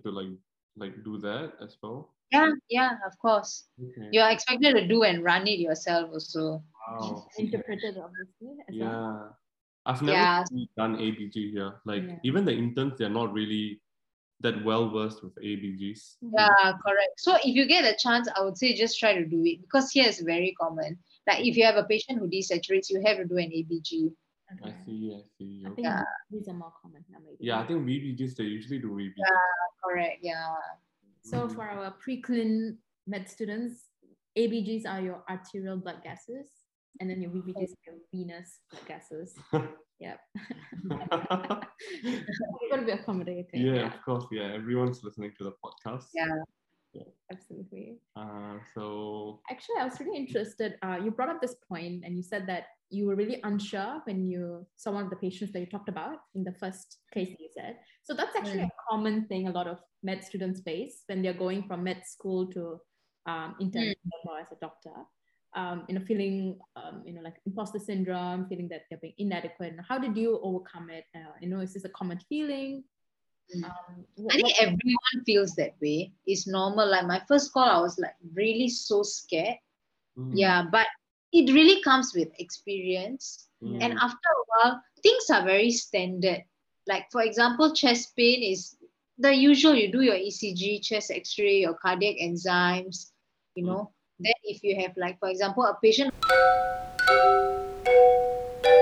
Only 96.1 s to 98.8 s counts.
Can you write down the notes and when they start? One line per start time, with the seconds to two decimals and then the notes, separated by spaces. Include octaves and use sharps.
96.23 E6
96.29 C5 F#5 F#6
96.99 F#6
97.07 G4 C5 F#5 E6
97.86 B4 F#5
98.64 B4 D5 G5